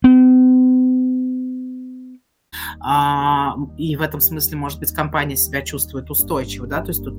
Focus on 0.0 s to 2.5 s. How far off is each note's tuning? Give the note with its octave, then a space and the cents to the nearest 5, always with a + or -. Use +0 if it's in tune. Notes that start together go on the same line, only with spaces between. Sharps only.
C4 -45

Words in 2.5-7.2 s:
А, и в этом смысле, может быть, компания себя чувствует устойчиво, да, то есть тут